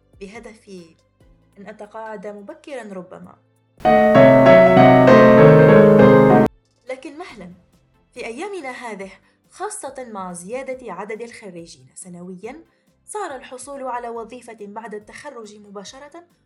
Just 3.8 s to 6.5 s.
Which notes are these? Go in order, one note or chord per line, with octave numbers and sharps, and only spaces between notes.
A3 D#5 F#5
C3 C#5 E5
F#3 C#5 E5
E5
C3 D#5 F#5
A3 C5 D#5
D#3 A4 C#5
C5
G#3 A4 C#5
C3 G#4 C5
A3 D#4 F#4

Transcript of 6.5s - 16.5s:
لكن مهلا في أيامنا هذه خاصة مع زيادة عدد الخريجين سنويا صار الحصول على وظيفة بعد التخرج مباشرة